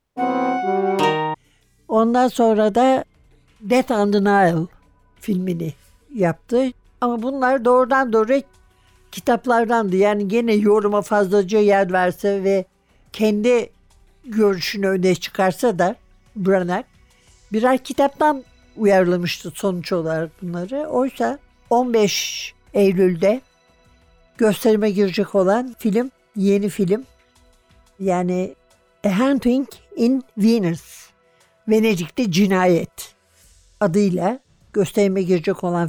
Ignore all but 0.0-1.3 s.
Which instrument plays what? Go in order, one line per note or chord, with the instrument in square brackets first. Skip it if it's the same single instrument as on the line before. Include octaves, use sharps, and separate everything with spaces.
[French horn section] A2 F#3 C4 [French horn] B3 [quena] F#5
[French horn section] G3 [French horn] F#4
[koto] D#3 A#4